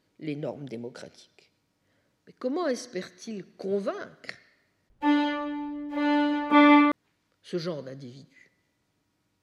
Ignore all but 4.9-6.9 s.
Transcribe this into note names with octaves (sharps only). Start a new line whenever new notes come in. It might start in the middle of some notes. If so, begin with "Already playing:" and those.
D4
D4
D4